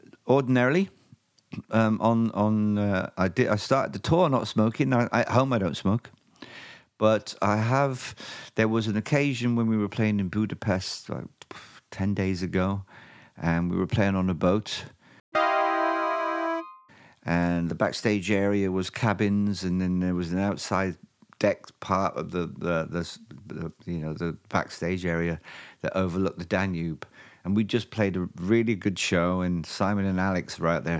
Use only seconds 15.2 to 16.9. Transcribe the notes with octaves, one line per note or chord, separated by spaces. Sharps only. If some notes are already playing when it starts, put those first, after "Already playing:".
E4 G4 D#5 F5 C6 D#6